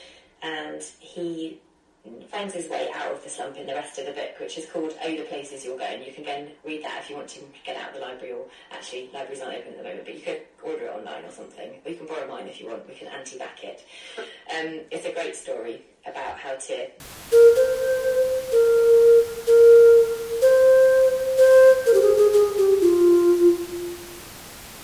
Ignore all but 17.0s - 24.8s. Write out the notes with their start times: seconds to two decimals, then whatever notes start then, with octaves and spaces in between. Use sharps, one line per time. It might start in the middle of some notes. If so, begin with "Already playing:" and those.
17.32 A#4
17.56 C5
18.52 A#4
19.47 A#4
20.42 C5
21.38 C5
21.86 A#4
21.94 G4
22.02 G#4
22.17 G#4
22.33 G#4
22.58 G4
22.81 F4